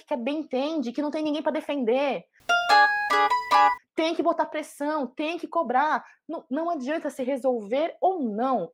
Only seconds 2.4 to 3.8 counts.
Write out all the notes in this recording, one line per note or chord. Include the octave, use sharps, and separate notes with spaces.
F5
D4 G#4 G#5
D4 G#4 B5
B5
D4 G#4 B5